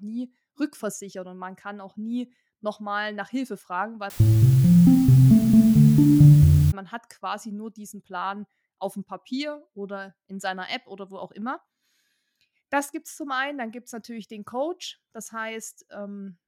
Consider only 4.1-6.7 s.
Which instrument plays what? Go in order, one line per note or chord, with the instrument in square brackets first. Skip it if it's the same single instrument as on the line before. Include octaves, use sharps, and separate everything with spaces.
[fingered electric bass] A2
C3
F3
C4
C3
A3
A3
D3
D4
D3
F2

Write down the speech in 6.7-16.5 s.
man hat quasi nur diesen Plan aufm Papier oder in seiner App oder wo auch immer. Das gibt's zum einen, dann gibt's natürlich den Coach. Das heißt, ähm,